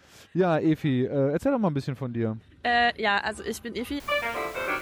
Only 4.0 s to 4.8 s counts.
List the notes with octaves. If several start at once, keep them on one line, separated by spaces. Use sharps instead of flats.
D5
A#3
D3 F3 G3 E4
E2 B2 C5
D#3 F#3 G3 D4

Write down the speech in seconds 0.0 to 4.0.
Ja, Efi, äh, erzähl doch mal ein bisschen von dir. Äh, ja, also ich bin Efi.